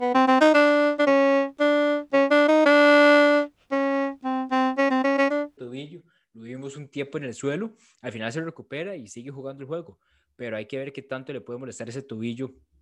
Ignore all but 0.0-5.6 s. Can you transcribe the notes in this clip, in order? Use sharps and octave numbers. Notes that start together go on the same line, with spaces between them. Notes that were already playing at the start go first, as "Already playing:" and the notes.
B3
C4
C4
D#4
D4
D4
C#4
D4
C#4
D4
D#4
D4
C#4
C4
C4
C#4
C4
C#4
C#4
D4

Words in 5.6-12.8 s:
tobillo, lo vimos un tiempo en el suelo, al final se recupera y sigue jugando el juego, pero hay que ver qué tanto le puede molestar ese tobillo